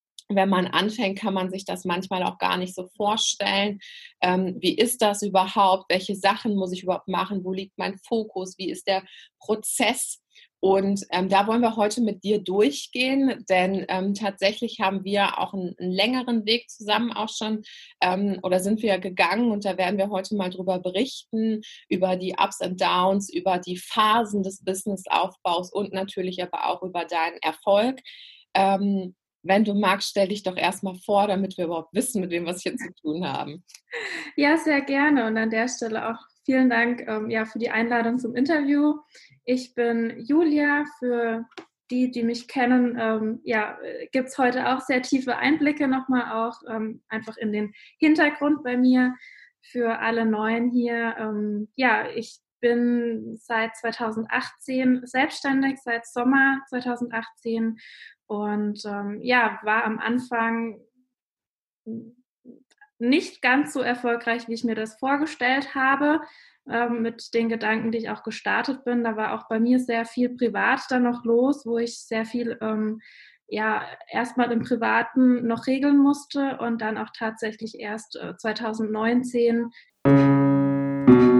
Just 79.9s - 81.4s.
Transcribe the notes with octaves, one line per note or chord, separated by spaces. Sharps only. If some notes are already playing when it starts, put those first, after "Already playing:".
C#3
B2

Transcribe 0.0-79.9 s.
wenn man anfängt, kann man sich das manchmal auch gar nicht so vorstellen. Ähm, wie ist das überhaupt? Welche Sachen muss ich überhaupt machen? Wo liegt mein Fokus? Wie ist der Prozess? Und ähm, da wollen wir heute mit dir durchgehen, denn ähm, tatsächlich haben wir auch einen, einen, längeren Weg zusammen auch schon ähm, oder sind wir gegangen und da werden wir heute mal drüber berichten, über die Ups und Downs, über die Phasen des Businessaufbaus und natürlich aber auch über deinen Erfolg. Ähm, wenn du magst, stell dich doch erstmal vor, damit wir überhaupt wissen, mit wem wir hier zu tun haben. Ja, sehr gerne. Und an der Stelle auch vielen Dank ähm, ja, für die Einladung zum Interview. Ich bin Julia. Für die, die mich kennen, ähm, ja, gibt es heute auch sehr tiefe Einblicke nochmal auch ähm, einfach in den Hintergrund bei mir. Für alle Neuen hier, ähm, ja, ich bin seit 2018 selbstständig, seit Sommer 2018 und ähm, ja, war am Anfang nicht ganz so erfolgreich, wie ich mir das vorgestellt habe, ähm, mit den Gedanken, die ich auch gestartet bin. Da war auch bei mir sehr viel privat dann noch los, wo ich sehr viel ähm, ja erstmal im Privaten noch regeln musste und dann auch tatsächlich erst äh, 2019